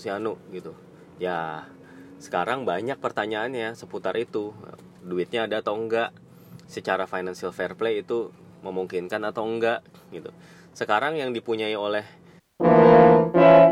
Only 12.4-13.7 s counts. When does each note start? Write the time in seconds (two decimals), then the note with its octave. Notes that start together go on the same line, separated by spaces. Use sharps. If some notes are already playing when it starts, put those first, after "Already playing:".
12.61 D2 E3 F3 A#3
13.35 E3 F3 C#4 E4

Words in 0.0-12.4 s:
si Anu gitu. Ya sekarang banyak pertanyaannya seputar itu. Duitnya ada atau enggak? Secara financial fair play itu memungkinkan atau enggak gitu. Sekarang yang dipunyai oleh